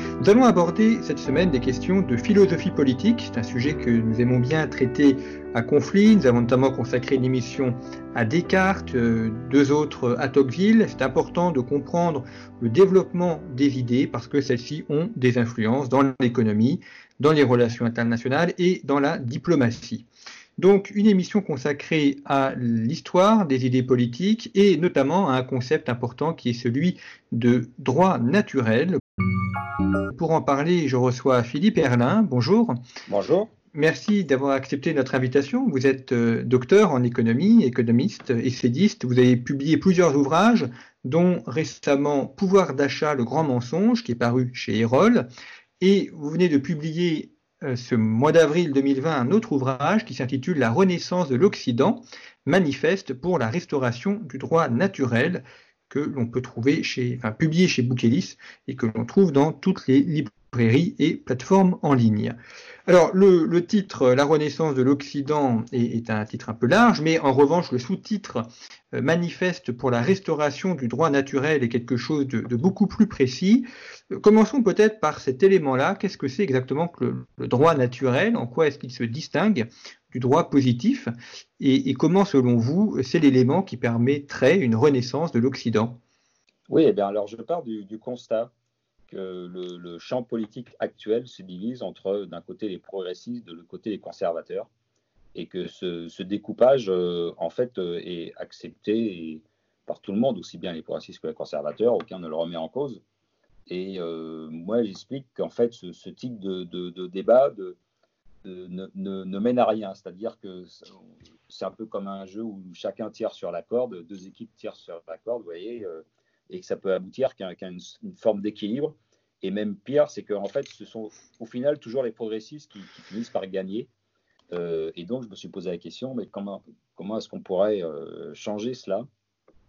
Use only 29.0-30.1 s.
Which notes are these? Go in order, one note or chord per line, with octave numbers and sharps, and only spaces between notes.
G2 A#2 F#3 D6 C#7
F5 G#5 C#6 D#6 F6
F2 F#3 D4
G4 D5 D#6 F6